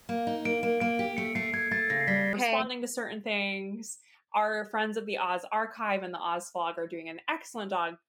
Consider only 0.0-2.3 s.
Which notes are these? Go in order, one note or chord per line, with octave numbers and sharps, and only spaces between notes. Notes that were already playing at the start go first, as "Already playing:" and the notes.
A#3
D#4
A#3 D7
A#3
A#3 D7
G4
A3 C#7
A3 C7
A3 G#6
A3 A6
C#3 A#6
C7
G3 B6